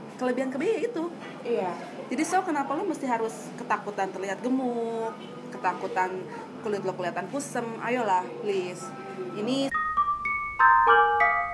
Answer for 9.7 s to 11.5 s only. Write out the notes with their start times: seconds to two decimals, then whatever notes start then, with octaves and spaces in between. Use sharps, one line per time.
9.71 D#6 A#6
9.97 D6
10.25 C#7
10.59 A#5 C6 D#6 E6 G6 A6
10.87 A#4 G#5 D6 F6 G6 F#7
11.20 F5 D#6 B6 C#7